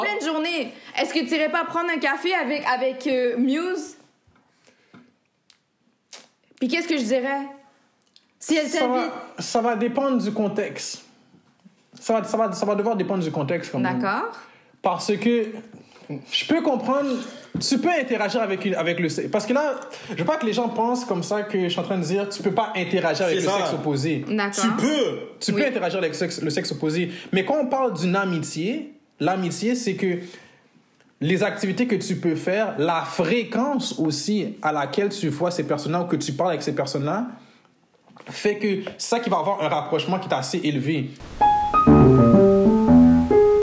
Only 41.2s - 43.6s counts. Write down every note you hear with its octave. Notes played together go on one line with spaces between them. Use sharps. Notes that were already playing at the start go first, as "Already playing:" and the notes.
G#5
D#6
D2
C3
A#2
G3
A3
E2
G#4